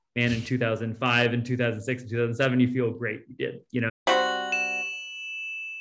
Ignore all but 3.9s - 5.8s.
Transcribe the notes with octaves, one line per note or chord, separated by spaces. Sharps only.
G3 C4 F#4 F#7
E7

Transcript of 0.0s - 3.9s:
man in 2005 and 2006 and 2007 you feel great you did you know?